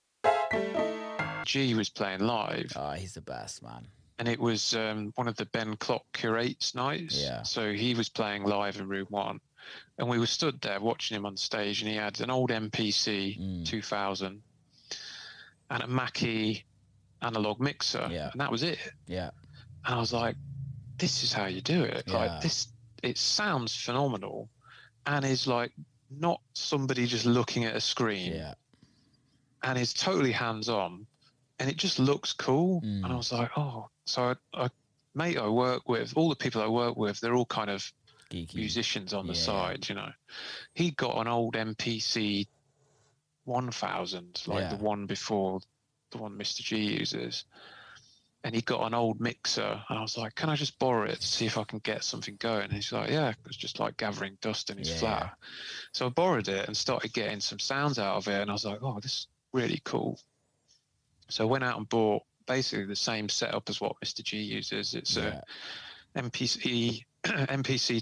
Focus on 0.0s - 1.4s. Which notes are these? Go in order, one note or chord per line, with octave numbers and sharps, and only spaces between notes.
G#4 A4 C5 E5 F5 G#5
G3 A3 B6
A3 D#4 E4
G#1 F6 C7